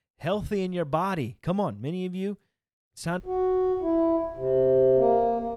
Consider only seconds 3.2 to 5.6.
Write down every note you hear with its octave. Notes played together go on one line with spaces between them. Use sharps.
F#4
E4
C3
A#3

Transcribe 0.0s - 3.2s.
Healthy in your body. Come on, many of you It's time